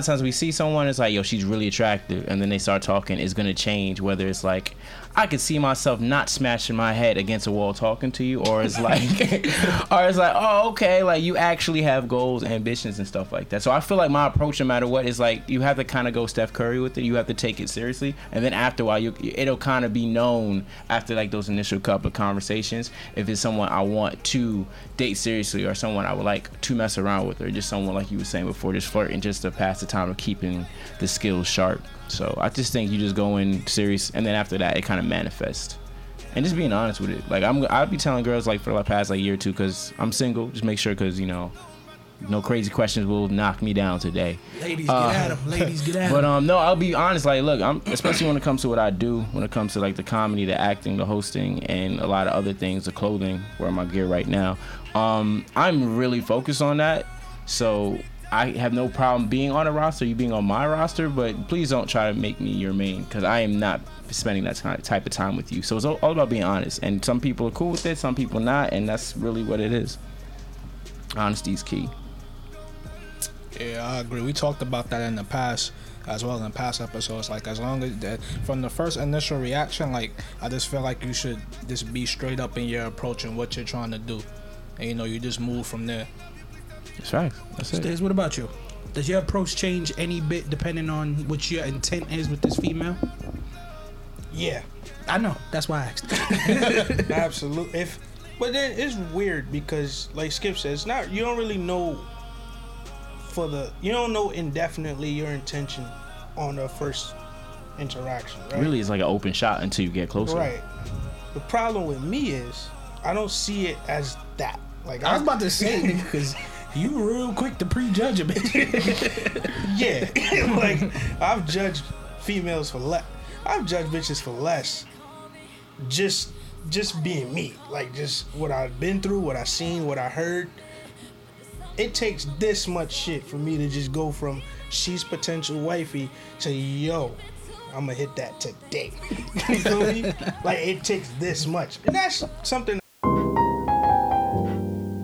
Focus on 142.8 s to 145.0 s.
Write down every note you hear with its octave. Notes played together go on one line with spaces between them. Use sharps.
C#2 C3 E3 G3 C6
A#5
G#5
G#5
G5
G5
G2 F3 A#3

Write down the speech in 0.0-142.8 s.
of times we see someone, it's like, yo, she's really attractive. And then they start talking, it's going to change. Whether it's like, I could see myself not smashing my head against a wall talking to you, or it's like, or it's like, oh, okay, like you actually have goals, ambitions, and stuff like that. So I feel like my approach, no matter what, is like you have to kind of go Steph Curry with it. You have to take it seriously, and then after a while, you it'll kind of be known after like those initial couple of conversations if it's someone I want to date seriously, or someone I would like to mess around with, or just someone like you were saying before, just flirting, just to pass the time of keeping the skills sharp. So I just think you just go in serious, and then after that, it kind of manifests. And just being honest with it, like I'm, I'll be telling girls like for the past like year or two, cause I'm single. Just make sure, cause you know, no crazy questions will knock me down today. Ladies, Uh, get at him. Ladies, get at But um, no, I'll be honest. Like, look, I'm especially when it comes to what I do, when it comes to like the comedy, the acting, the hosting, and a lot of other things, the clothing, where my gear right now. Um, I'm really focused on that. So I have no problem being on a roster, you being on my roster, but please don't try to make me your main because I am not spending that type of time with you. So it's all about being honest. And some people are cool with it, some people not, and that's really what it is. Honesty is key. Yeah, I agree. We talked about that in the past as well in past episodes. Like as long as that from the first initial reaction, like I just feel like you should just be straight up in your approach and what you're trying to do. And you know, you just move from there. That's right. That's it. Stiz, what about you? Does your approach change any bit depending on what your intent is with this female? Yeah. I know. That's why I asked. Absolutely. If But then it's weird because, like Skip said, it's not. You don't really know for the. You don't know indefinitely your intention on the first interaction. Right? Really, it's like an open shot until you get closer. Right. The problem with me is I don't see it as that. Like I was about to say, nigga, because you real quick to prejudge a bitch. yeah, like I've judged females for less. I've judged bitches for less. Just, just being me. Like just what I've been through, what I seen, what I heard. It takes this much shit for me to just go from she's potential wifey to yo, I'm gonna hit that today. you feel me? Like it takes this much, and that's something